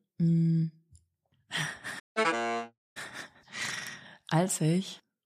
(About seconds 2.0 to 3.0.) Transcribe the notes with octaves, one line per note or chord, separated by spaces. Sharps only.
A3
E3
A#2